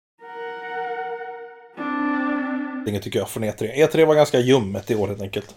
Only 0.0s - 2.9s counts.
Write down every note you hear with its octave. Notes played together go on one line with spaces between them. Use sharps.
A#4 F#5
C4 D4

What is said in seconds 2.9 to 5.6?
enkelt tycker jag från E3. E3 var ganska ljummet i år helt enkelt.